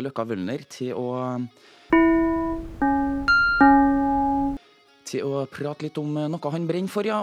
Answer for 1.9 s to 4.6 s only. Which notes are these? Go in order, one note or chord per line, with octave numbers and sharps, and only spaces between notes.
E4
C#4
F6
C#4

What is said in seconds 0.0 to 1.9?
Løkka Wølner til å,